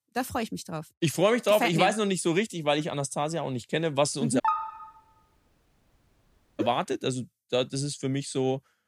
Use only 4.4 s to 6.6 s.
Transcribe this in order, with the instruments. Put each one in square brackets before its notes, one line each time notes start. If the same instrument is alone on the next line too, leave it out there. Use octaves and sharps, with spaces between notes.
[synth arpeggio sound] A5 D#6